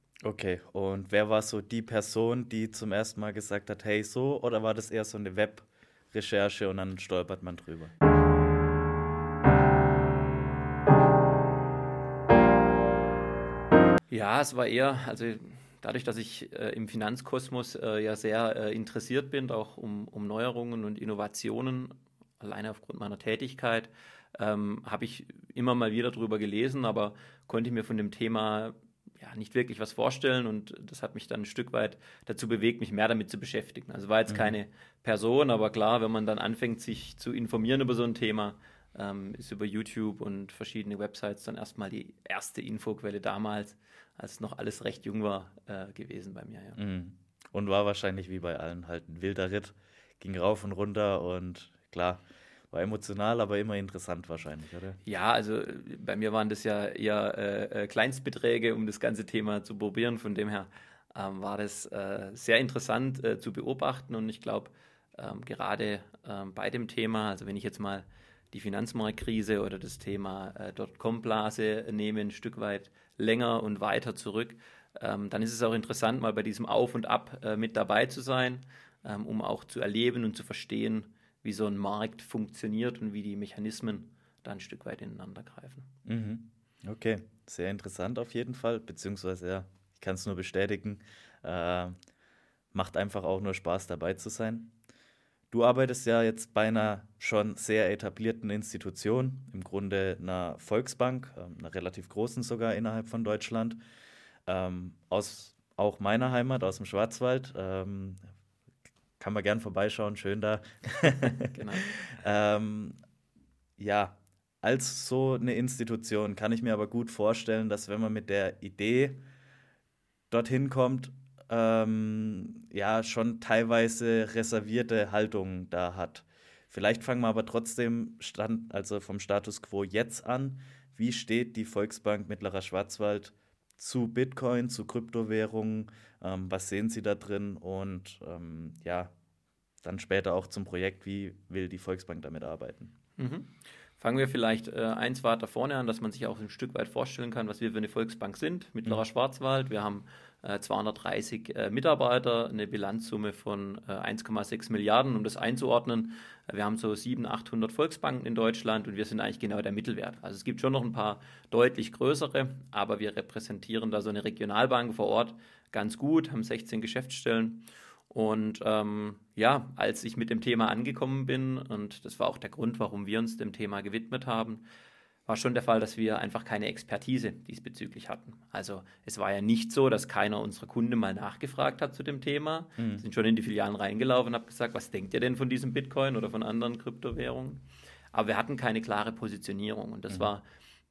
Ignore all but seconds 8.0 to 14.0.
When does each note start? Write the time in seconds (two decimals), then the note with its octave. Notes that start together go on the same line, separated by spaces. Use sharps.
8.01 D#2 D3 G#3
9.44 D2 C3 G3
10.87 C3 D#3 G3 D4 G#4
12.29 A#1 A#2 G3 A#3 F4
13.71 G2 F3 C4 D#4 A#4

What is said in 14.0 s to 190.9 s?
Ja, es war eher, also dadurch, dass ich äh, im Finanzkosmos äh, ja sehr äh, interessiert bin, auch um, um Neuerungen und Innovationen, alleine aufgrund meiner Tätigkeit, ähm, habe ich immer mal wieder darüber gelesen, aber konnte mir von dem Thema ja, nicht wirklich was vorstellen und das hat mich dann ein Stück weit dazu bewegt, mich mehr damit zu beschäftigen. Also war jetzt mhm. keine Person, aber klar, wenn man dann anfängt, sich zu informieren über so ein Thema, ähm, ist über YouTube und verschiedene Websites dann erstmal die erste Infoquelle damals, als noch alles recht jung war, äh, gewesen bei mir. Ja. Mhm. Und war wahrscheinlich wie bei allen halt ein wilder Ritt, ging rauf und runter und klar, war emotional, aber immer interessant wahrscheinlich, oder? Ja, also bei mir waren das ja eher äh, äh, Kleinstbeträge, um das ganze Thema zu probieren. Von dem her ähm, war das äh, sehr interessant äh, zu beobachten und ich glaube, ähm, gerade ähm, bei dem Thema, also wenn ich jetzt mal die Finanzmarktkrise oder das Thema äh, Dotcom-Blase nehme, ein Stück weit länger und weiter zurück, ähm, dann ist es auch interessant, mal bei diesem Auf und Ab äh, mit dabei zu sein, ähm, um auch zu erleben und zu verstehen, wie so ein Markt funktioniert und wie die Mechanismen da ein Stück weit ineinander greifen. Mhm. Okay, sehr interessant auf jeden Fall, beziehungsweise ja, ich kann es nur bestätigen. Äh, macht einfach auch nur Spaß dabei zu sein. Du arbeitest ja jetzt bei einer schon sehr etablierten Institution, im Grunde einer Volksbank, ähm, einer relativ großen sogar innerhalb von Deutschland, ähm, aus auch meiner Heimat, aus dem Schwarzwald. Ähm, kann man gern vorbeischauen, schön da. genau. ähm, ja, als so eine Institution kann ich mir aber gut vorstellen, dass wenn man mit der Idee dorthin kommt, ähm, ja, schon teilweise reservierte Haltungen da hat. Vielleicht fangen wir aber trotzdem stand, also vom Status quo jetzt an. Wie steht die Volksbank Mittlerer Schwarzwald zu Bitcoin, zu Kryptowährungen, ähm, was sehen Sie da drin und ähm, ja, dann später auch zum Projekt, wie will die Volksbank damit arbeiten. Mhm. Fangen wir vielleicht äh, eins weiter vorne an, dass man sich auch ein Stück weit vorstellen kann, was wir für eine Volksbank sind. Mittlerer mhm. Schwarzwald, wir haben äh, 230 äh, Mitarbeiter, eine Bilanzsumme von 1,6 äh, Milliarden, um das einzuordnen. Wir haben so 700, 800 Volksbanken in Deutschland und wir sind eigentlich genau der Mittelwert. Also es gibt schon noch ein paar deutlich größere, aber wir repräsentieren da so eine Regionalbank vor Ort ganz gut, haben 16 Geschäftsstellen und ähm, ja, als ich mit dem Thema angekommen bin, und das war auch der Grund, warum wir uns dem Thema gewidmet haben, war schon der Fall, dass wir einfach keine Expertise diesbezüglich hatten. Also es war ja nicht so, dass keiner unserer Kunden mal nachgefragt hat zu dem Thema. Mhm. Wir sind schon in die Filialen reingelaufen und haben gesagt, was denkt ihr denn von diesem Bitcoin oder von anderen Kryptowährungen? Aber wir hatten keine klare Positionierung und das mhm. war